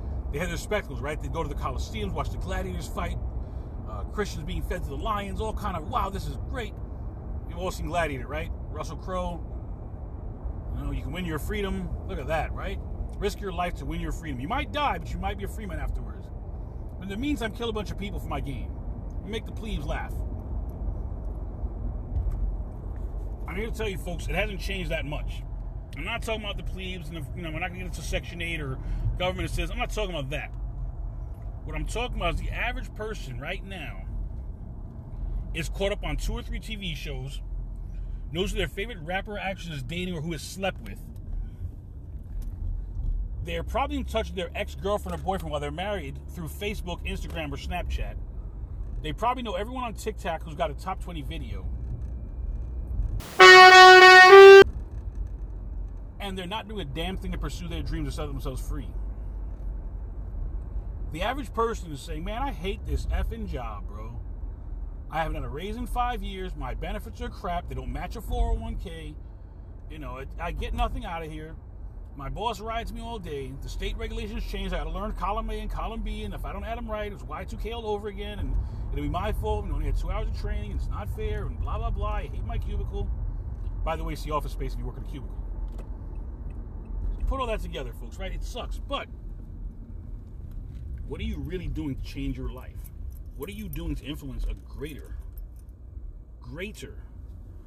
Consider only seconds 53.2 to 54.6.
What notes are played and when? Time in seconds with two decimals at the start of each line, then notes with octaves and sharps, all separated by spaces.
53.40 F#4
53.71 F#4
54.01 F#4
54.31 G4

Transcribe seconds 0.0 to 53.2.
They had their spectacles, right? They'd go to the Colosseums, watch the gladiators fight, uh, Christians being fed to the lions, all kind of, wow, this is great. You've all seen Gladiator, right? Russell Crowe. You know, you can win your freedom. Look at that, right? Risk your life to win your freedom. You might die, but you might be a freeman afterwards. But in the meantime, kill a bunch of people for my game. Make the plebes laugh. I'm here to tell you, folks, it hasn't changed that much. I'm not talking about the plebes, and the, you know, we're not going to get into Section 8 or government says. I'm not talking about that. What I'm talking about is the average person right now is caught up on two or three TV shows, knows who their favorite rapper actress is dating or who has slept with, they're probably in touch with their ex girlfriend or boyfriend while they're married through Facebook, Instagram, or Snapchat. They probably know everyone on TikTok who's got a top 20 video.